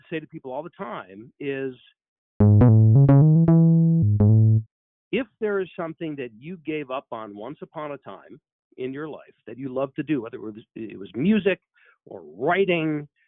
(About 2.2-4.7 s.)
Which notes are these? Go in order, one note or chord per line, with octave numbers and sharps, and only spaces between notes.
G#2
B2
A2
C#3
C#3
D#3
E3
E3
G#2
G#2
A2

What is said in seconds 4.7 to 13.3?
if there is something that you gave up on once upon a time in your life that you love to do, whether it was, it was music or writing